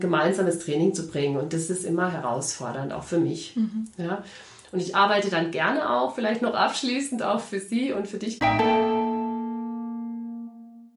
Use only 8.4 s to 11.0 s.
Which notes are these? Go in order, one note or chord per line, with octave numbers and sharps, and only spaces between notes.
A#1 A2 D#4 E5 G5
A#3 A4